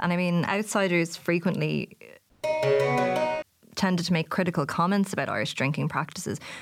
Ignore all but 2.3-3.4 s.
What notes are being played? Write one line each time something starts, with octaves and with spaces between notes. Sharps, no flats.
D#4
C#3
B3
F#3
D#4